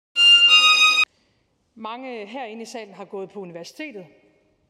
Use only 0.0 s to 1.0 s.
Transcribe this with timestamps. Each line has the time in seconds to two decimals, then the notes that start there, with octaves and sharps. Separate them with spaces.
0.17 F6
0.49 D#6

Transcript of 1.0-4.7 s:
Mange herinde i salen har gået på universitetet.